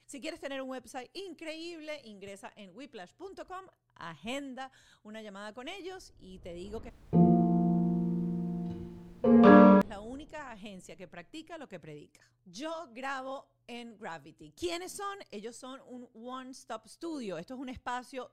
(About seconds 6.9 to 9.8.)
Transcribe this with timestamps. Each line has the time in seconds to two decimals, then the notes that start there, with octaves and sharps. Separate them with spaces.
7.13 F3 A#3 E4
9.24 A#3 G#4 A4 C5
9.44 G3 D4 G#4 C#6 D6 G#6